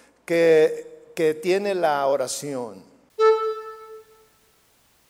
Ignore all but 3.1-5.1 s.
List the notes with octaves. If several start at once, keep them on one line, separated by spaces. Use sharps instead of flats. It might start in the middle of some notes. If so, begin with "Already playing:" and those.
A4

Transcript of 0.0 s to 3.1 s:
que, que tiene la oración.